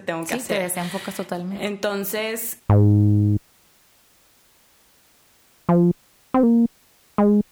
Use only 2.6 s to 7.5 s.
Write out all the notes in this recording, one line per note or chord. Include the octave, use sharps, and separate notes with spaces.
G#2
F3
C4
A#3
G#3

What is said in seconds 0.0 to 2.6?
tengo que hacer. Sí, te enfocas totalmente. Entonces,